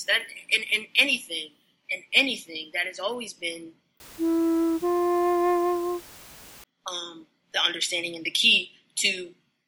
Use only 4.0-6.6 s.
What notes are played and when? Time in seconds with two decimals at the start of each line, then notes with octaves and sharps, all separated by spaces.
4.19 E4
4.82 F4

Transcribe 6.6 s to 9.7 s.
um, the understanding and the key to,